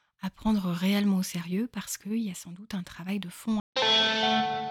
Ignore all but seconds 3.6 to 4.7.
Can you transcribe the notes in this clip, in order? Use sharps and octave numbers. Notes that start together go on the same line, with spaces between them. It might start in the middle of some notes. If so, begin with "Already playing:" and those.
C4
A3 A5
F#5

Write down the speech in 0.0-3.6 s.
à prendre réellement au sérieux parce qu'il y a sans doute un travail de fond